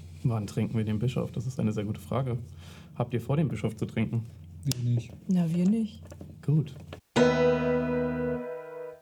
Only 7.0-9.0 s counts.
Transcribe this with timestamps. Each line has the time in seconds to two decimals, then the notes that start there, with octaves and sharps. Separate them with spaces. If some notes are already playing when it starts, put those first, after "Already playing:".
7.16 D#2 D#3 B3 B4 E5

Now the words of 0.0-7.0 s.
Wann trinken wir den Bischof? Das ist eine sehr gute Frage. Habt ihr vor, den Bischof zu trinken? Wir nicht. Na, wir nicht. Gut.